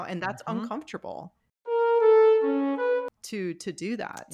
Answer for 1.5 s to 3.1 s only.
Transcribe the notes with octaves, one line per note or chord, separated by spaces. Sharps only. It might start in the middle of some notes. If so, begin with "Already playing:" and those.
A#4
A4
C#4
B4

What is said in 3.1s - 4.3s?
to, to do that.